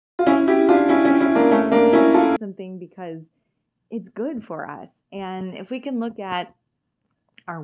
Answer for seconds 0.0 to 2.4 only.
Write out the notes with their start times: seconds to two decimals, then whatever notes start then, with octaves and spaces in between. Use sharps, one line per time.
0.19 F4
0.26 C#4 E4
0.47 E4 G4
0.69 D4 F4
0.89 C#4 E4
1.04 C#4 E4
1.20 C#4 E4
1.35 A#3 D4
1.51 A3 C#4
1.72 A#3 D4
1.93 C#4 E4
2.14 F4 A4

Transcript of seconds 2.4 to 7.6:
something because it's good for us. And if we can look at our